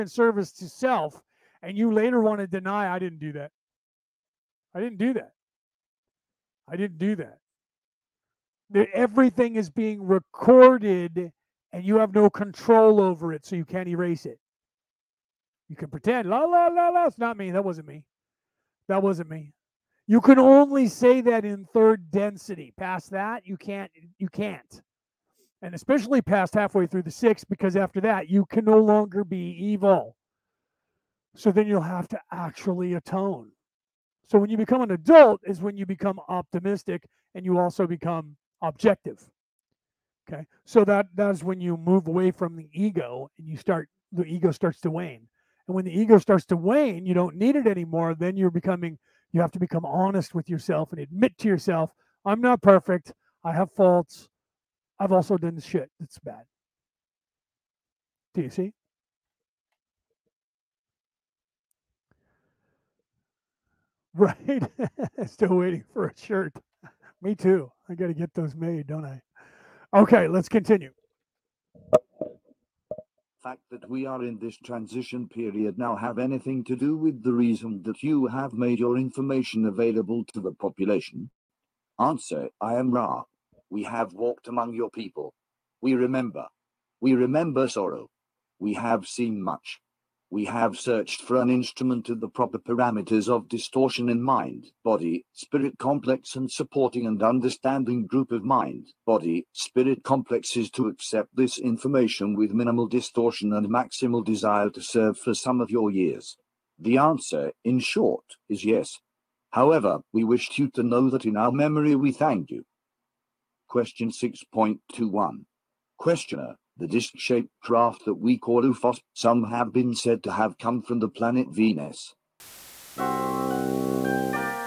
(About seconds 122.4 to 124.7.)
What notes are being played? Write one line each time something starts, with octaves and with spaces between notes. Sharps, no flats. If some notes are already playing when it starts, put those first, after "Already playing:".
C2 C4 F#4 E5
F#5
G5
A#3 G4 D5